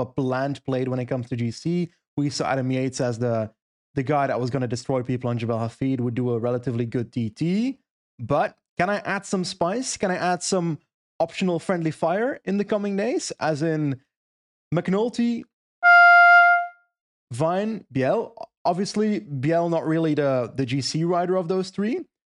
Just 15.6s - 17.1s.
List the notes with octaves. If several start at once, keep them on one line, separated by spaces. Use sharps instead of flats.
F5